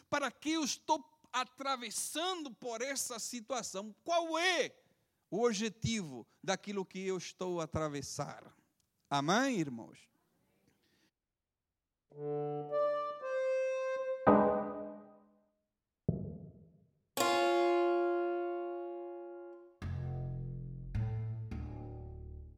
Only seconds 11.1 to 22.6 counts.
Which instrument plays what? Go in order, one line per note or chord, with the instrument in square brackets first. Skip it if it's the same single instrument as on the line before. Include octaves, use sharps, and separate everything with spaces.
[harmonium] D3
D5
C5
[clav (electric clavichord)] G#3 D4 B4 D#5 G5
[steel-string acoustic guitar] C#4 F4
[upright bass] F1
A2
D1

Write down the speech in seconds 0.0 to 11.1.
Para que eu estou atravessando por essa situação? Qual é o objetivo daquilo que eu estou a atravessar? Amém, irmãos?